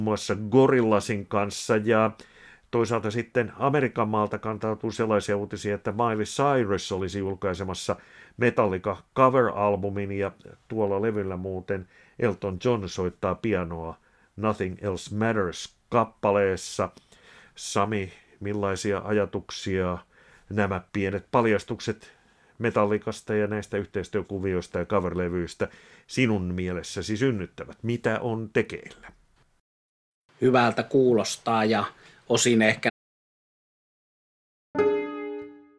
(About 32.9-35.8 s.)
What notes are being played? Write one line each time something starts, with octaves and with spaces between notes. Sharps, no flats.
D4 G#4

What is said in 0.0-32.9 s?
muassa Gorillasin kanssa ja Toisaalta sitten Amerikan maalta kantautuu sellaisia uutisia, että Miley Cyrus olisi julkaisemassa Metallica cover-albumin ja tuolla levyllä muuten Elton John soittaa pianoa Nothing Else Matters kappaleessa. Sami, millaisia ajatuksia nämä pienet paljastukset Metallikasta ja näistä yhteistyökuvioista ja coverlevyistä sinun mielessäsi synnyttävät? Mitä on tekeillä? Hyvältä kuulostaa ja osin ehkä